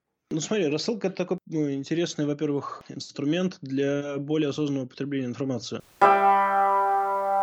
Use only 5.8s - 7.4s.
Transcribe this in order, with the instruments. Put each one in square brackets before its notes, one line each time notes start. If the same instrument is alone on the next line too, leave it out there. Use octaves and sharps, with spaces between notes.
[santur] G3 E5 G5 B5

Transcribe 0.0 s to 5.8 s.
Ну, смотри, рассылка– это такой ну, интересный, во-первых, инструмент для более осознанного потребления информации.